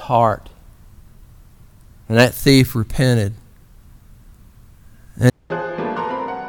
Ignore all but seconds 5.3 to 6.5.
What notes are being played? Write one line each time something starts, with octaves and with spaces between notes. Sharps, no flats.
F3 G#4 C5 F#6
F3 G3 A3 A#3 D4 B4
A4 A#4 A#5 C6 F#6
C4 B5
F#5